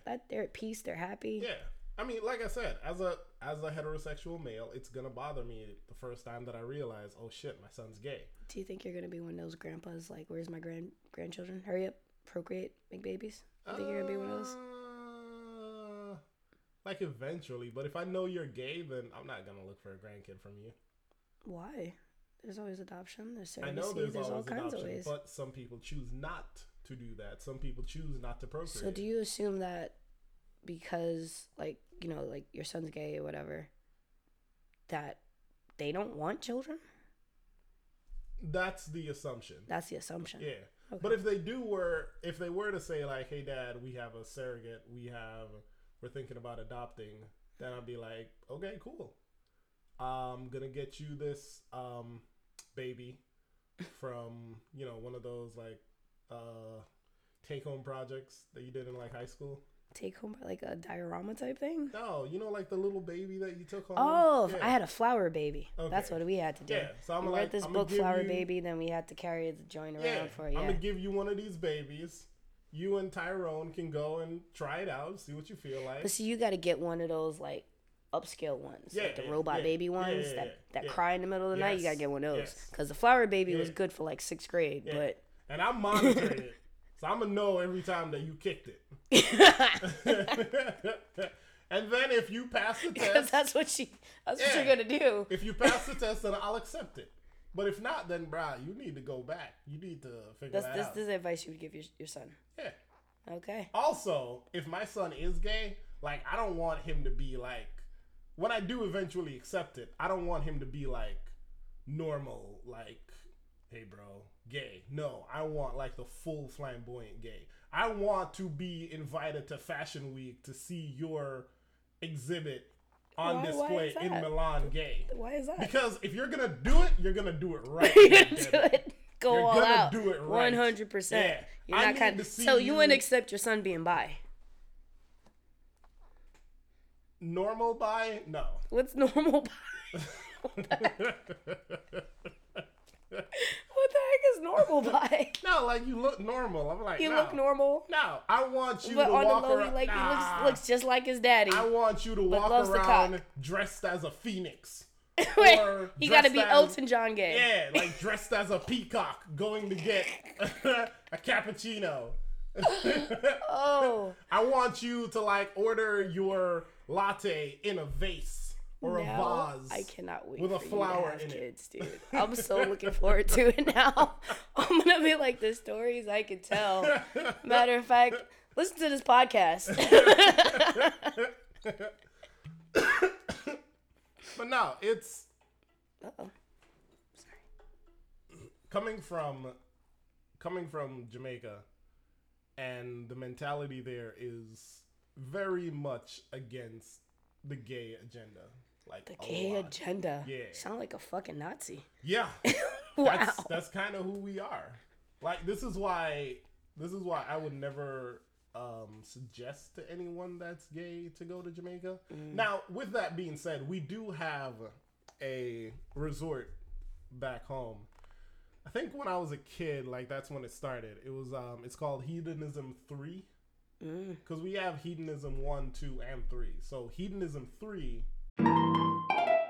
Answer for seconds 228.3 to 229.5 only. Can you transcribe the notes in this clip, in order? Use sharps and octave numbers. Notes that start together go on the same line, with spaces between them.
G2 E3 A#3
A#5
C6
C6
G5
F5
E5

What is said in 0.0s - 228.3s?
that they're at peace, they're happy. yeah. I mean, like I said, as a as a heterosexual male, it's gonna bother me the first time that I realize, oh shit, my son's gay. Do you think you're gonna be one of those grandpas like, where's my grand grandchildren? Hurry up, procreate, make babies. I think you're gonna be one of those? Uh, like eventually, but if I know you're gay, then I'm not gonna look for a grandkid from you. Why? There's always adoption. There's I surrogacy. know there's, there's all always kinds adoption, of ways. but some people choose not to do that. Some people choose not to procreate. So do you assume that because like you know like your son's gay or whatever that they don't want children? That's the assumption. That's the assumption. Yeah. Okay. But if they do were if they were to say like, "Hey dad, we have a surrogate. We have we're thinking about adopting." Then I'd be like, "Okay, cool. I'm going to get you this um baby from, you know, one of those like uh take home projects that you did in like high school. Take home like a diorama type thing. No, you know like the little baby that you took home. Oh, Yeah. I had a flower baby. That's what we had to do. Yeah, so I'm we like, read this I'ma book, Flower you- Baby. Then we had to carry the joint around Yeah, for I'm gonna give you one of these babies. You and Tyrone can go and try it out, see what you feel like. But see, you got to get one of those like upscale ones, Yeah, like the yeah, robot yeah, baby ones that that cry in the middle of the night. You got to get one of those yes. because the Flower Baby was good for like sixth grade, but and I'm monitoring it, so I'm gonna know every time that you kicked it. and then if you pass the test, that's what she that's what you're gonna do. if you pass the test, then I'll accept it. But if not, then bruh, you need to go back. You need to figure That's that this, out. this is advice you would give your your son. Yeah. Okay. Also, if my son is gay, like I don't want him to be like when I do eventually accept it, I don't want him to be like normal, like, hey bro, gay. No, I want like the full flamboyant gay. I want to be invited to Fashion Week to see your exhibit on Why- why display is in? Milan gay. Why is that? Because if you're gonna do it, you're gonna do it right. you're gonna do it. Go You're all out. do it right. One hundred percent. You're I not need kind to of see so you you- wouldn't accept your son being bi. Normal by no. What's normal bi? what the heck is normal bi? No, like you look normal. I'm like, You no. look normal, No, I want you but to on the walk low, around. like Nah. he looks looks just like his daddy. I want you to walk around dressed as a phoenix Wait, he got to be as- Elton John gay. Yeah, like dressed as a peacock going to get a cappuccino. Oh, I want you to like order your latte in a vase or a vase. I cannot wait with a flower you to have in it. kids, dude. I'm so looking forward to it now. I'm gonna be like the stories I could tell. Matter of fact, listen to this podcast. But no, it's Uh-oh. coming from coming from Jamaica and the mentality there is very much against the gay agenda. Like The gay lot. agenda. Yeah. Sound like a fucking Nazi. Yeah. Wow. That's that's kind of who we are. Like this is why this is why I would never um, suggest to anyone that's gay to go to Jamaica. Now, with that being said, we do have a resort back home. I think when I was a kid, like that's when it started. It was um, it's called Hedonism Three Mm. because we have Hedonism One, Two, and Three. So Hedonism Three